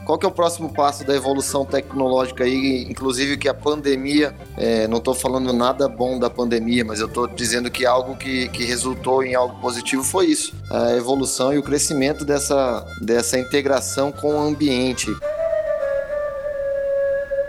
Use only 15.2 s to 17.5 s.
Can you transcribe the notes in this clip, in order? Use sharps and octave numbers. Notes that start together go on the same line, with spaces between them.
D5
D#5
E5
D#5
D5
C#5
D5
C#5
D5
C#5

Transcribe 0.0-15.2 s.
Qual que é o próximo passo da evolução tecnológica aí, inclusive que a pandemia, é, não estou falando nada bom da pandemia, mas eu estou dizendo que algo que, que resultou em algo positivo foi isso, a evolução e o crescimento dessa dessa, integração com o ambiente.